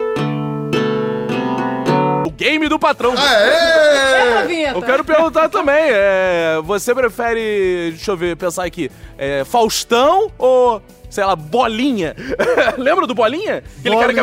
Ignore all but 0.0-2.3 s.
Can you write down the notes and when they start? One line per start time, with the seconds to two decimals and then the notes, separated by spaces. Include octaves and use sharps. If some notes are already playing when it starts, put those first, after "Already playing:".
Already playing: B3 A4
0.16 D3 A3
0.73 B2 A3 A4
1.29 C3 G3 B3
1.58 F#4
1.86 D3 F#3 B3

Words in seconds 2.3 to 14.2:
O game do patrão. Vinheta. Eu quero perguntar também, é, você prefere, deixa eu ver, pensar aqui, é, Faustão ou, sei lá, Bolinha? Lembra do Bolinha? Aquele cara que Bolinha.